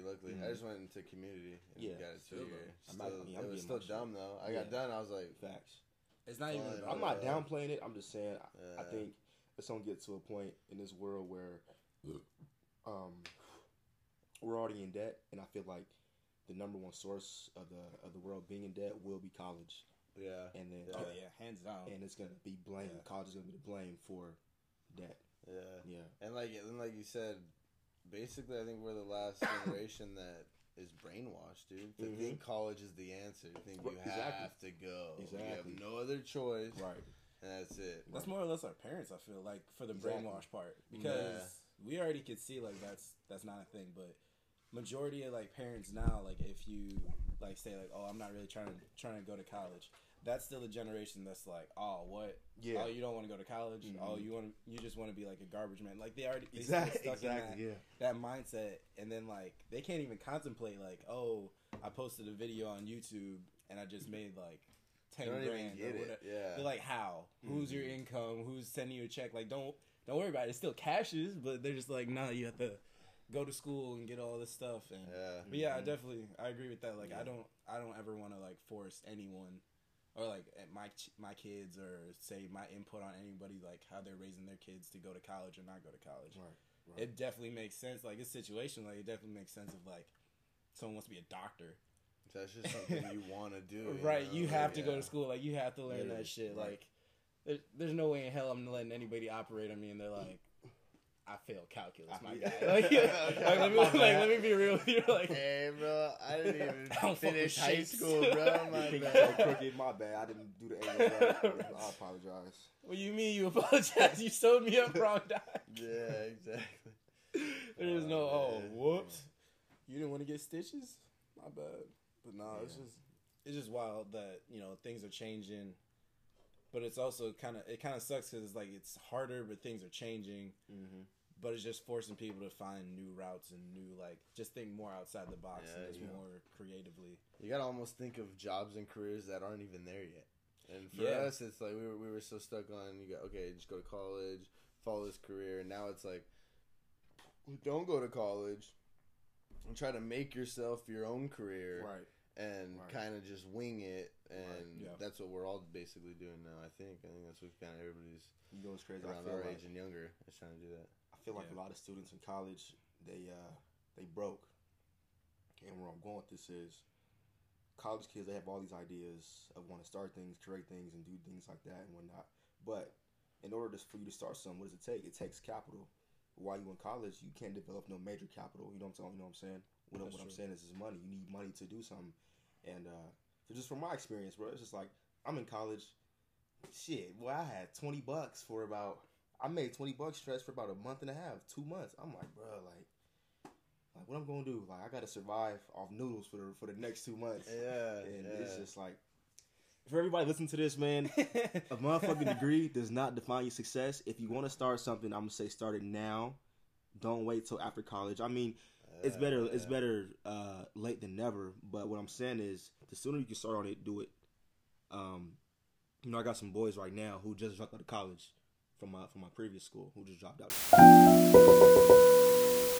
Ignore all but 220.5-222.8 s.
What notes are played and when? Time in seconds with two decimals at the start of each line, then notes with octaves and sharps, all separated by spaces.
220.73 F5
220.77 F3 B3 D4 F4 G5
221.07 E5
221.34 B4
221.48 B4
221.61 B4
221.76 B4
221.90 B4